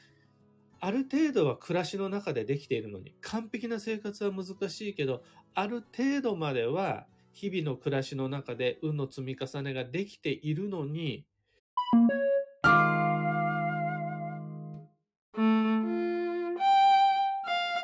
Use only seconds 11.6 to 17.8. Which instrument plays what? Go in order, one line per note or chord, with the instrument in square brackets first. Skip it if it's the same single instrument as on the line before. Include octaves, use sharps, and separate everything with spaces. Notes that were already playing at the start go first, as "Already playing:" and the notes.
[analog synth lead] B5
A#3
C#5
[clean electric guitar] D#3 G#3 F4 [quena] F5 [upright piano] D6 F6
[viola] A3
F4
G5
F5